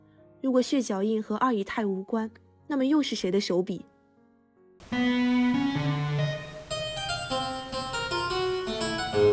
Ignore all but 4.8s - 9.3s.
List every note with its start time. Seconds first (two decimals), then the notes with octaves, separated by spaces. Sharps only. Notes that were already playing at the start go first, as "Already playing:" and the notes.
4.92 B3
5.54 C#4
5.75 D3
6.19 D#5
6.71 D#5
6.97 G5
7.09 F5
7.30 C4
7.73 C4
7.93 A#4
8.11 F4
8.30 F#4
8.67 A3
8.81 E4
8.98 F#5
9.13 G#2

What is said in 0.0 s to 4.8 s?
如果血脚印和二姨太无关，那么又是谁的手笔？